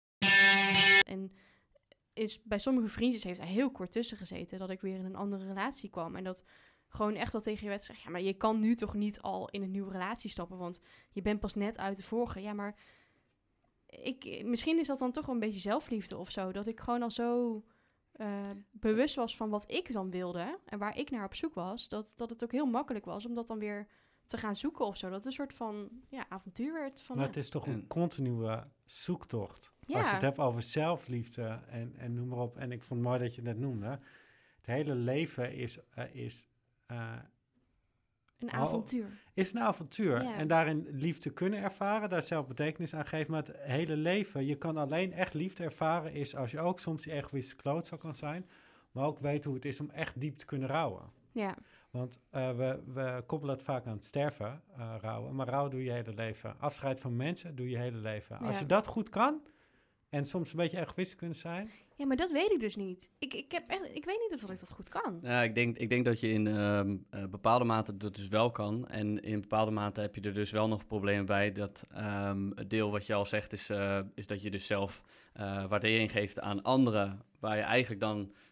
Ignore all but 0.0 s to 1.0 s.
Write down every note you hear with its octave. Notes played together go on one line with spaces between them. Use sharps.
G3
G3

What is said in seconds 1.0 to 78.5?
En is bij sommige vriendjes heeft hij heel kort tussen gezeten... dat ik weer in een andere relatie kwam. En dat gewoon echt wel tegen je werd gezegd... ja, maar je kan nu toch niet al in een nieuwe relatie stappen... want je bent pas net uit de vorige. Ja, maar ik, misschien is dat dan toch wel een beetje zelfliefde of zo. Dat ik gewoon al zo eh, bewust was van wat ik dan wilde... en waar ik naar op zoek was... Dat, dat het ook heel makkelijk was om dat dan weer te gaan zoeken of zo. Dat het een soort van ja, avontuur werd. Van, Maar het is toch En- een continue zoektocht. Ja. Als je het hebt over zelfliefde en, en noem maar op. En ik vond het mooi dat je het net noemde. Het hele leven is, eh, is, eh, een oh, avontuur. is een avontuur. Ja. En daarin liefde kunnen ervaren, daar zelf betekenis aan geven. Maar het hele leven, je kan alleen echt liefde ervaren... is als je ook soms die egoïstische klootzak kan zijn... maar ook weet hoe het is om echt diep te kunnen rouwen. Ja, Want eh, we, we koppelen het vaak aan het sterven, eh, rouwen. Maar rouw doe je hele leven. Afscheid van mensen doe je hele leven. Als je dat goed kan... en soms een beetje egoïstisch kunt zijn... ja, maar dat weet ik dus niet. Ik, ik, heb echt, ik weet niet of ik dat goed kan. Ja, ik denk, ik denk dat je in ehm, eh, bepaalde mate dat dus wel kan. En in bepaalde mate heb je er dus wel nog problemen bij. Dat ehm, het deel wat je al zegt is, eh, is dat je dus zelf eh, waardering geeft aan anderen. Waar je eigenlijk dan